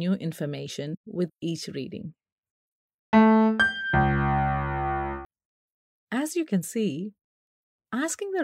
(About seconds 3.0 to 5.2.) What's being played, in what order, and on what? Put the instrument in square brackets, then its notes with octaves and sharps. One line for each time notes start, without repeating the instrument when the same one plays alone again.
[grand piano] A3
G6
C#2